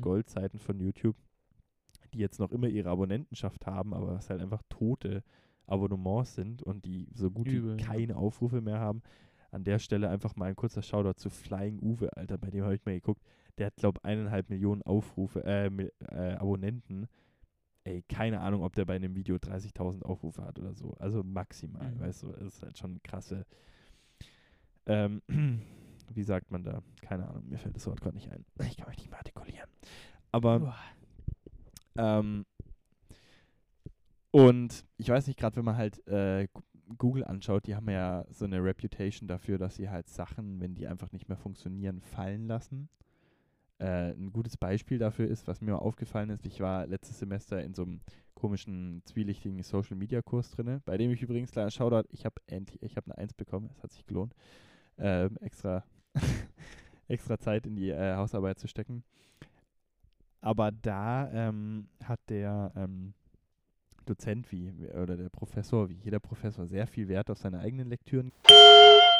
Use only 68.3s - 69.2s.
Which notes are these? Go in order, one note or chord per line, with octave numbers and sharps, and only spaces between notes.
G#4 F5 G7